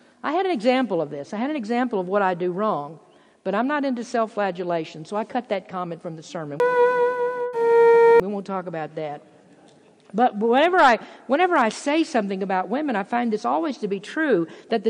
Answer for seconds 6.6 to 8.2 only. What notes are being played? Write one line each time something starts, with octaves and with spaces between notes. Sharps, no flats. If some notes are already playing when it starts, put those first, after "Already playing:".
Already playing: B4
A#4